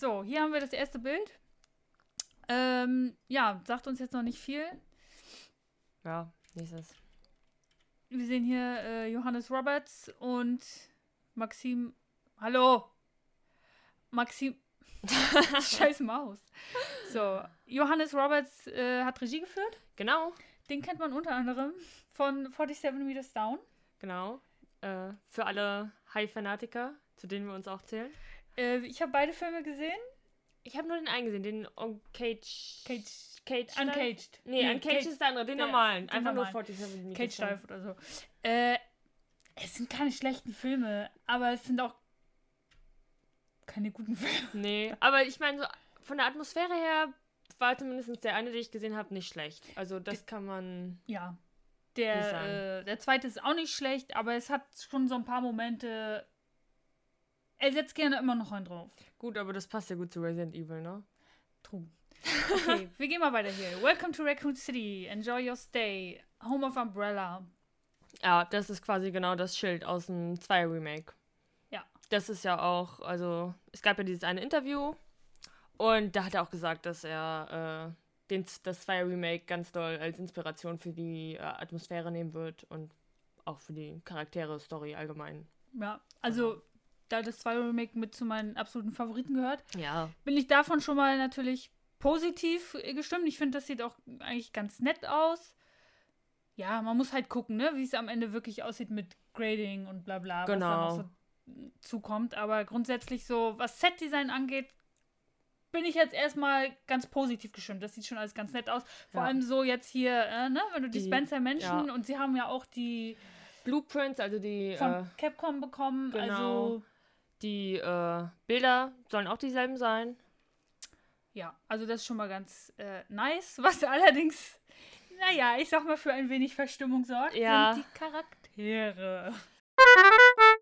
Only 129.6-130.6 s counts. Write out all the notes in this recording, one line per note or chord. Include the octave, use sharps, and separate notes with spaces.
C5
B4
F#4
G4
A4
B4
A4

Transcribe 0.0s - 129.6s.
So, hier haben wir das erste Bild. Ähm, ja, sagt uns jetzt noch nicht viel. Ja, nächstes. Wir sehen hier äh, Johannes Roberts und Maxim. Hallo! Maxim. Scheiß Maus. So, Johannes Roberts äh, hat Regie geführt. Genau, Den kennt man unter anderem von 47 Meters Down. genau. Äh, für alle High-Fanatiker, zu denen wir uns auch zählen. Äh, ich habe beide Filme gesehen. Ich habe nur den einen gesehen, den Uncaged. Cage. Cage. Uncaged. Nee, Uncaged Cage- ist der andere, den der- normalen. den Einfach normalen. nur 47 Meters Cage. Dive oder so. Äh, es sind keine schlechten Filme, aber es sind auch keine guten Filme. Nee, aber ich meine, so von der Atmosphäre her war zumindest der eine, den ich gesehen habe, nicht schlecht. Also das kann man. Ja. Der, äh, der zweite ist auch nicht schlecht, aber es hat schon so ein paar Momente. Er setzt gerne immer noch einen drauf. Gut, aber das passt ja gut zu Resident Evil, ne? True. Okay, wir gehen mal weiter hier. Welcome to Raccoon City. Enjoy your stay. Home of Umbrella. Ja, das ist quasi genau das Schild aus dem 2 Remake. Ja. Das ist ja auch, also es gab ja dieses eine Interview und da hat er auch gesagt, dass er äh, den, das 2 Remake ganz doll als Inspiration für die äh, Atmosphäre nehmen wird und auch für die Charaktere, Story allgemein. Ja, also, da das 2 Remake mit zu meinen absoluten Favoriten gehört, Ja. bin ich davon schon mal natürlich positiv äh, gestimmt. Ich finde, das sieht auch eigentlich ganz nett aus. Ja, man muss halt gucken, ne, wie es am Ende wirklich aussieht mit Grading und bla bla, was Genau. da noch so mm, zukommt. Aber grundsätzlich so, was Set-Design angeht, bin ich jetzt erstmal ganz positiv gestimmt. Das sieht schon alles ganz nett aus. Vor Ja. allem so jetzt hier, äh, ne, wenn du die, Die- Spencer Menschen ja. und sie haben ja auch die Blueprints, also die, von äh, Capcom bekommen. genau. Also die äh, Bilder sollen auch dieselben sein. Ja, also das ist schon mal ganz äh, nice. Was allerdings, naja, ich sag mal, für ein wenig Verstimmung sorgt, Ja. sind die Charaktere.